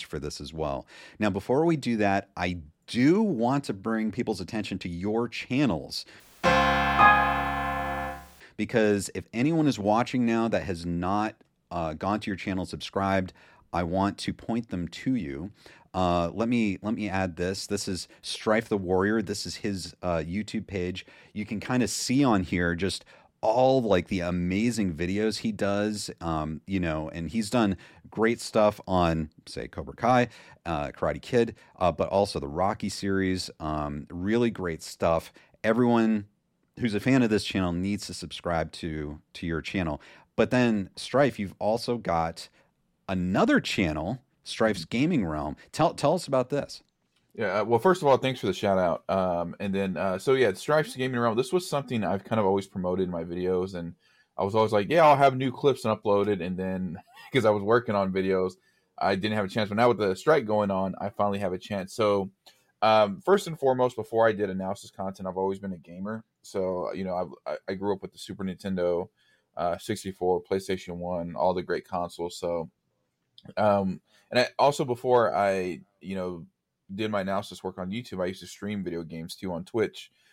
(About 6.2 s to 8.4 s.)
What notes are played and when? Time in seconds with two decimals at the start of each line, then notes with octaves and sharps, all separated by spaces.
6.44 C#2 F3 C5
6.99 G#5 C6 D#6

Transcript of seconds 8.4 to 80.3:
because if anyone is watching now that has not uh, gone to your channel, subscribed, I want to point them to you. Uh, let me let me add this. This is Stryfe the Warrior. This is his uh, YouTube page. You can kind of see on here just all like the amazing videos he does, um, you know, and he's done great stuff on, say, Cobra Kai, uh, Karate Kid, uh, but also the Rocky series. Um, really great stuff. Everyone who's a fan of this channel needs to subscribe to to your channel. But then Stryfe, you've also got another channel, Stryfe's Gaming Realm. Tell tell us about this. Yeah, uh, well, first of all, thanks for the shout out. Um, and then, uh, so yeah, Stryfe's Gaming Realm. This was something I've kind of always promoted in my videos, and I was always like, yeah, I'll have new clips and upload it. And then, because I was working on videos, I didn't have a chance. But now with the strike going on, I finally have a chance. So, um, first and foremost, before I did analysis content, I've always been a gamer. So, you know, I, I grew up with the Super Nintendo, uh, 64, PlayStation 1, all the great consoles. So, um, and I, also before I, you know, did my analysis work on YouTube, I used to stream video games too on Twitch.